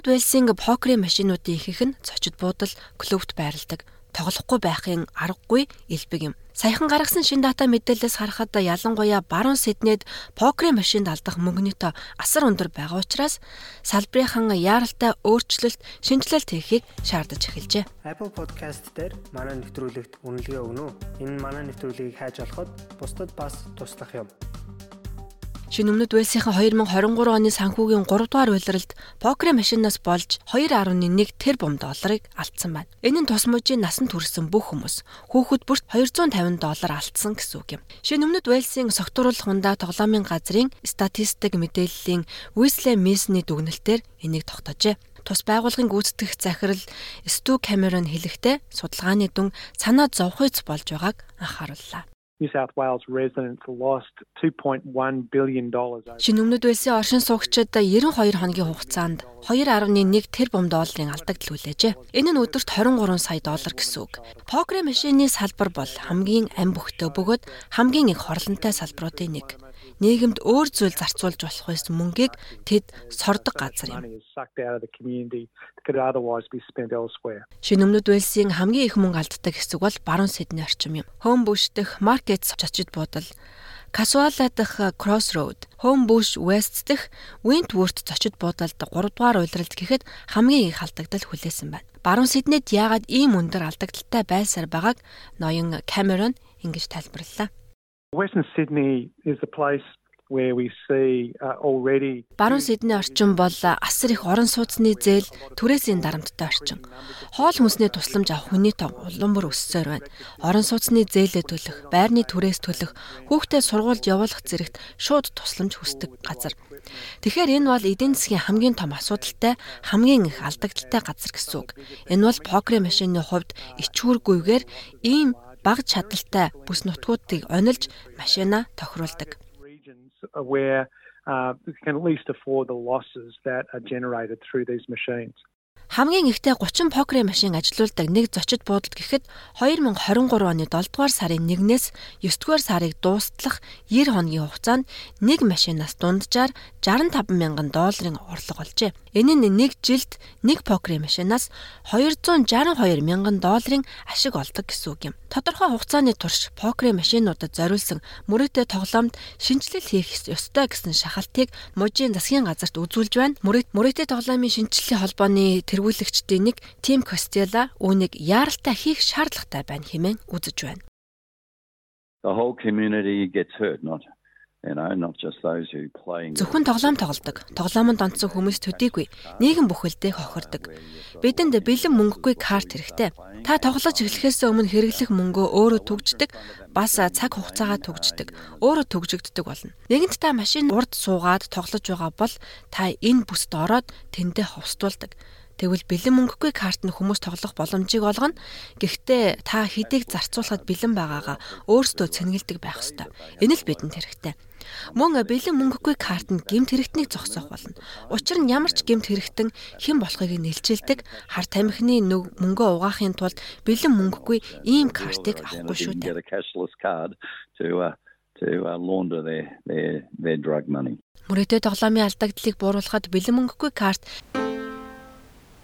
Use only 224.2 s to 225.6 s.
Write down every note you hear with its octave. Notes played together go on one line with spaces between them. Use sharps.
A3 C4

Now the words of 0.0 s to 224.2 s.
Вэлсинг покерын машинуудын ихэнх нь цочид буудал клубт байрладаг тоглохгүй байхын аргагүй элбэг юм. Саяхан гаргасан шин дата мэдээлэлээс харахад ялангуяа баруун Сиднейд покерын машинд алдах мөнгөний тоо асар өндөр байгаа учраас салбарынхан яаралтай өөрчлөлт, шинжилэлт хийхийг шаардаж эхэлжээ. Apple Podcast дээр манай нэвтрүүлэгт үнэлгээ өгнө үү? Энэ манай нэвтрүүлгийг хайж олоход бусдад бас туслах юм. Шинэ өмнөд Вэлсийн 2023 оны санхүүгийн 3 дугаар улиралд покерын машинаас болж 2.1 тэрбум долларыг алдсан байна. Энэ нь тус мужийн насанд хүрсэн бүх хүмүүс хүүхэд бүрт 250 доллар алдсан гэсэн үг юм. Шинэ өмнөд Вэлсийн согтууруулах хундаа тоглоомын газрын статистик мэдээллийн Weasley Mason-ы дүгнэлтээр энийг тогтоожээ. Тус байгууллагын гүйцэтгэх захирал Stu Cameron хэлэхдээ судалгааны дүн санаа зовхойц болж байгааг анхаарууллаа. New South Wales residents lost 2.1 billion dollars. Шинэ өмнөд Вэлсийн оршин суугчид 92 хоногийн хугацаанд 2.1 тэрбум долларын алдагдал хүлээжээ. Энэ нь өдөрт 23 сая доллар гэсэн үг. Покер машины салбар бол хамгийн ам бөхтөө бөгөөд хамгийн их хорлонтой салбаруудын нэг нийгэмд өөр зүйл зарцуулж болох байсан мөнгийг тэд сордог газар юм. Шинэ өмнөд Уэлсийн хамгийн их мөнгө алддаг хэсэг бол баруун Сидней орчим юм. Bush дэх Markets чочид буудал Касуала дах Crossroad, Home Bush West дэх Wentworth зочид буудалд 3 дугаар улиралд гэхэд хамгийн их алдагдал хүлээсэн байна. Баруун Сиднейд яагаад ийм өндөр алдагдaltaй байсаар байгааг ноён Cameron ингэж тайлбарллаа. Western Sydney is a place uh, Баруун Сидней орчин бол асар их орон сууцны зээл түрээсийн дарамттай орчин. Хоол хүнсний тусламж авах хүний тоо улам бүр өссөөр байна. Орон сууцны зээлээ төлөх, байрны түрээс төлөх, хүүхдээ сургуульд явуулах зэрэгт шууд тусламж хүсдэг газар. Тэгэхээр энэ бол эдийн засгийн хамгийн том асуудалтай, хамгийн их алдагдaltaй газар гэсэн үг. Энэ бол покерын машины хувьд ичхүүргүйгээр ийм бага чадaltaй бүс нутгуудыг онилж машина тохируулдаг. Where uh, can at least afford the losses that are generated through these machines. Хамгийн ихтэй 30 покерын машин ажилуулдаг нэг зочид буудалд гэхэд 2023 оны 7 дугаар сарын 1-ээс 9 дугаар сарыг дуустлах 90 хоногийн хугацаанд нэг машинаас дунджаар 65 мянган долларын орлого олжээ. Энэ нь нэг жилд нэг покерын машинаас 262 мянган долларын ашиг олдог гэсэн үг юм. Тодорхой хугацааны турш покерын машинуудад зориулсан мөрөөдөө тоглоомд шинжилэл хийх ёстой гэсэн шахалтыг мужийн засгийн газарт үзүүлж байна. Мөрөөдөө тоглоомын шинжилгээ холбооны тэргүүлэгчдийн нэг Тим Костела үүнийг яаралтай хийх шаардлагатай байна хэмээн үзэж байна. The whole community gets hurt not Зөвхөн тоглоом тоглодог. Тоглоомонд онцсон хүмүүс төдийгүй нийгэм бүхэлдээ хохирдог. Бидэнд бэлэн мөнгөгүй карт хэрэгтэй. Та тоглож эхлэхээс өмнө хэрэглэх мөнгөө өөрөө түгждэг, бас цаг хугацаагаа түгждэг. Өөрөө түгжигддэг болно. Нэгэнт та машин урд суугаад тоглож байгаа бол та энэ бүст ороод тэндээ ховстуулдаг. Тэгвэл бэлэн мөнгөгүй карт нь хүмүүс тоглох боломжийг олгоно. Гэхдээ та хэдийг зарцуулахад бэлэн байгаагаа өөрсдөө цэнгэлдэг байх ёстой. Энэ л бидэнд хэрэгтэй. Мөн бэлэн мөнгөгүй карт нь гемт хэрэгтнийг зогсоох болно. Учир нь ямар ч гемт хэрэгтэн хэн болохыг нэлчилдэг хар тамхины мөнгөө угаахын тулд бэлэн мөнгөгүй ийм картыг авахгүй шүү дээ to uh, launder their their their drug money. Мөрөөдөө тоглоомын алдагдлыг бууруулахад бэлэн мөнгөгүй карт